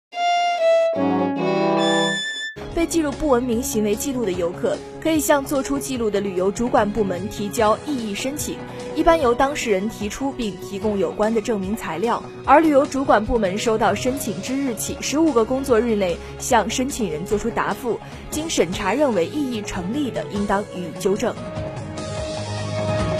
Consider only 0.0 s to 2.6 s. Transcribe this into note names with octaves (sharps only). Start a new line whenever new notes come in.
F5
E5
G#2 F#3 C#4
E3 G3 F#4
A6